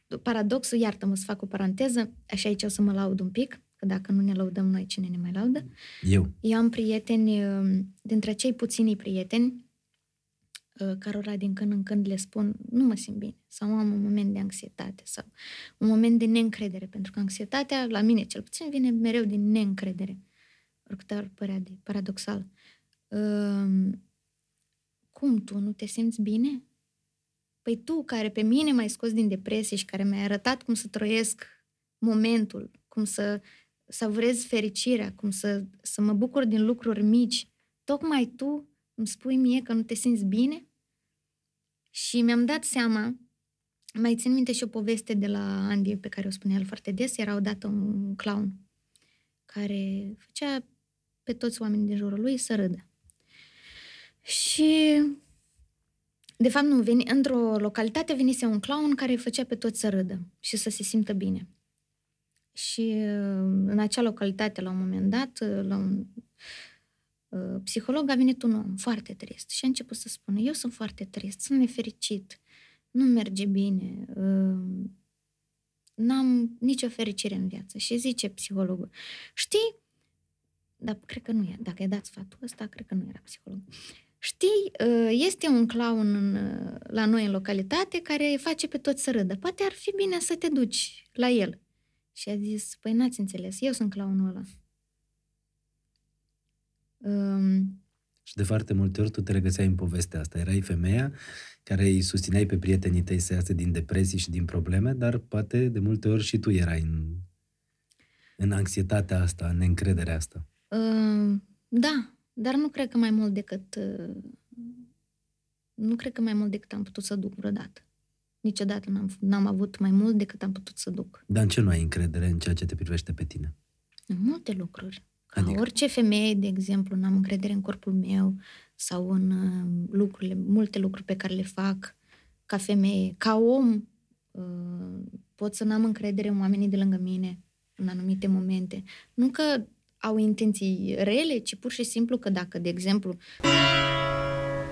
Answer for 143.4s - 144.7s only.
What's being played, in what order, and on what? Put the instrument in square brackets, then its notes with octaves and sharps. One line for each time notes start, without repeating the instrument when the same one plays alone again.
[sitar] C#3 E4